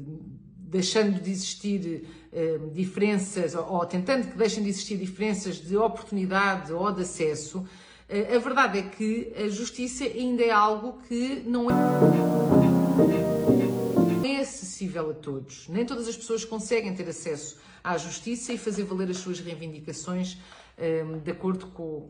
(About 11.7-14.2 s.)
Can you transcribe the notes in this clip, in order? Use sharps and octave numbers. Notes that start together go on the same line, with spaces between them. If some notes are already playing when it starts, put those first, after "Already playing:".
Already playing: D3 F#3 B3
D3 F3 A#3 D#4
F2 C#3 F3 G#3
E3 G3 A#3 D#4
B2 G3 A#3 C#4
A2 F3 A3 D4 F4